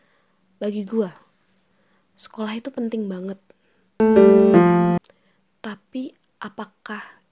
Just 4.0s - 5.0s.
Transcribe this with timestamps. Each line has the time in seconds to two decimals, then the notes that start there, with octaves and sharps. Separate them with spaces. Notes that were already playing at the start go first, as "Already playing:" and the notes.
Already playing: A3
4.16 G3
4.54 F3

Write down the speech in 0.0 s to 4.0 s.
bagi gue sekolah itu penting banget.